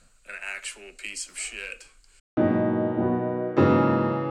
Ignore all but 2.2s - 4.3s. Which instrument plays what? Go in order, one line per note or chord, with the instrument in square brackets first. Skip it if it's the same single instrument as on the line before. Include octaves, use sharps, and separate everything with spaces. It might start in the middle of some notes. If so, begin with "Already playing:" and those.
[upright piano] G#2 F#3 A#3 E4 [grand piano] B2 D#3
[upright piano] B2 F#3 B3 F#4
[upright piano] G#2 F#3 A#3 C#4 [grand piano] C#3 E3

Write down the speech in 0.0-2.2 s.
an actual piece of shit.